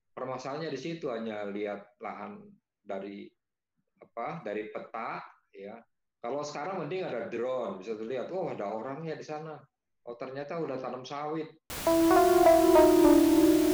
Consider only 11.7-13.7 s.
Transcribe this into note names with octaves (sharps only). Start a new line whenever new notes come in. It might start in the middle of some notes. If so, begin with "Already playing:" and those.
E4
F#4
F4
E4
D#4
D4